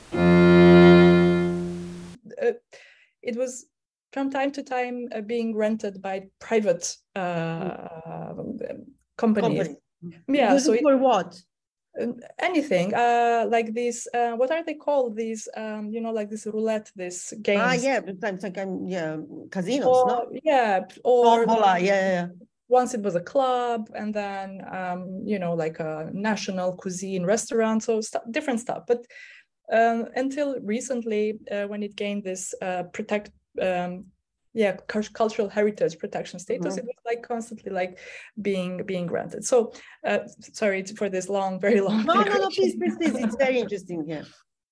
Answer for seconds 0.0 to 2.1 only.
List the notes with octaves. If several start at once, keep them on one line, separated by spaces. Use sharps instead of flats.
F2 F4